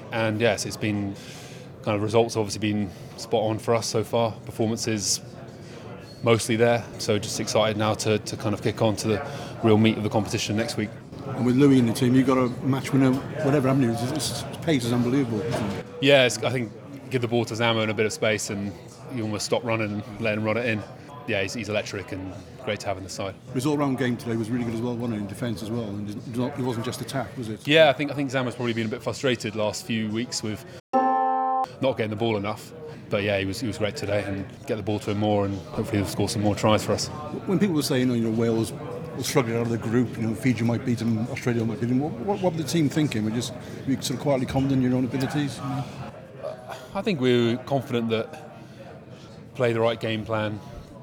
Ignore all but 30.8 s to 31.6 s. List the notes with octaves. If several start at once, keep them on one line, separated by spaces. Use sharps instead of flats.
C4 A4